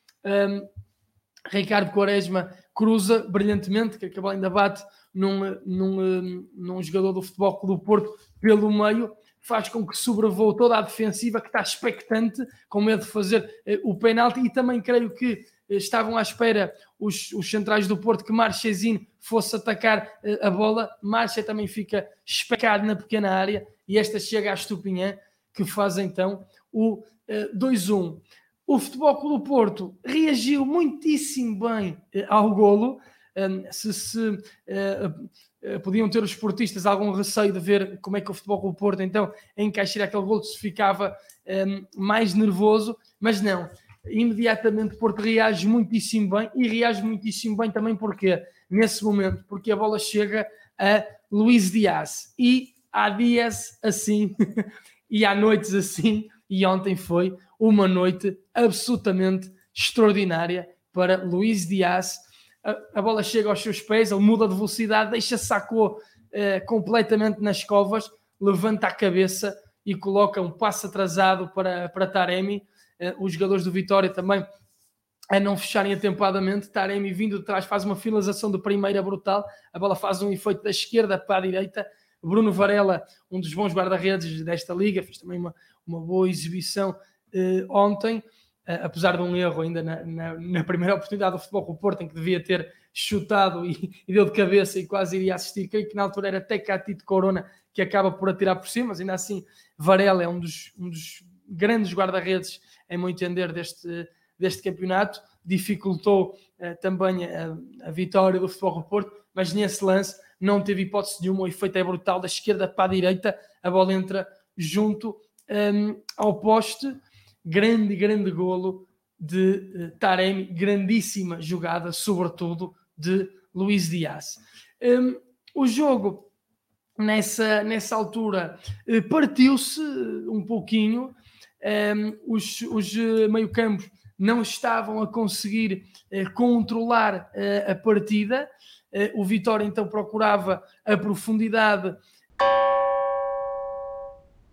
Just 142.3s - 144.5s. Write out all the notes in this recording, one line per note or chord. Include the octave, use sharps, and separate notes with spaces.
C#5 G5 B5 C#6 A6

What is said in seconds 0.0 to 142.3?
Um, Ricardo Quaresma cruza brilhantemente, que acabou ainda bate num, num, num jogador do Futebol Clube do Porto pelo meio, faz com que sobrevoe toda a defensiva que está expectante, com medo de fazer eh, o penalti, e também creio que estavam à espera os, os centrais do Porto que Marchesin fosse atacar eh, a bola. Marcha também fica especado na pequena área e esta chega à Estupinhã que faz então o 2-1. Eh, o Futebol Clube Porto reagiu muitíssimo bem eh, ao golo. Se, se podiam ter os esportistas algum receio de ver como é que o Futebol Clube Porto então encaixaria aquele golo se ficava mais nervoso, mas não. Imediatamente Porto reage muitíssimo bem e reage muitíssimo bem também porque nesse momento, porque a bola chega a Luís Dias. E há dias assim e há noites assim e ontem foi uma noite absolutamente extraordinária para Luís Dias. A, a bola chega aos seus pés, ele muda de velocidade, deixa Sacou uh, completamente nas covas, levanta a cabeça e coloca um passo atrasado para, para Taremi eh, os jogadores do Vitória também a não fecharem atempadamente. Taremi vindo de trás faz uma finalização de primeira brutal. A bola faz um efeito da esquerda para a direita. Bruno Varela, um dos bons guarda-redes desta liga, fez também uma, uma boa exibição eh, ontem, eh, apesar de um erro ainda na, na, na, primeira oportunidade do Futebol com Porto, em que devia ter chutado e, e, deu de cabeça e quase iria assistir. Que na altura era até Catito Corona que acaba por atirar por cima, mas ainda assim Varela é um dos, um dos grandes guarda-redes em meu entender, deste, deste campeonato. Dificultou uh, também a, a, vitória do Futebol do Porto, mas nesse lance não teve hipótese nenhuma. O efeito é brutal, da esquerda para a direita, a bola entra junto um, ehm, ao poste. Grande, grande golo de uh, Taremi, grandíssima jogada, sobretudo de Luís Dias. Um, o jogo nessa, nessa altura eh, partiu-se um pouquinho um, os, os eh, meio-campos não estavam a conseguir uh, controlar uh, a partida. Uh, o Vitória então procurava a profundidade